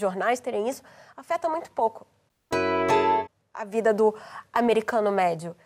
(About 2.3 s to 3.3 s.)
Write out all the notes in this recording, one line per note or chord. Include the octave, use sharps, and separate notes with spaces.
F#2 E4 B4
A3 G#4 A5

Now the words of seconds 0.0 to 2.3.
jornais terem isso, afeta muito pouco